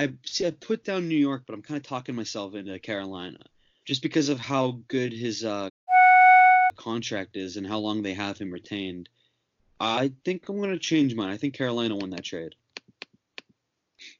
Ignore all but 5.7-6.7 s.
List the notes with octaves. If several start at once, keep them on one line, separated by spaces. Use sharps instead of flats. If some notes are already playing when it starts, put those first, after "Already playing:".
F#5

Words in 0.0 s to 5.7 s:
I see I put down New York, but I'm kind of talking myself into Carolina just because of how good his uh,